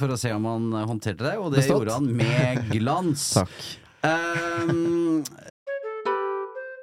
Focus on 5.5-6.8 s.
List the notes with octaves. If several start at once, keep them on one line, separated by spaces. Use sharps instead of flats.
C#5
A4
G4 A4 B4 B5
C5